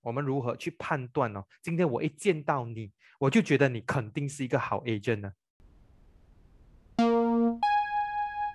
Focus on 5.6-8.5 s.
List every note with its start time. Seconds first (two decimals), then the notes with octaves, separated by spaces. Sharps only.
6.99 A#3
7.63 G#5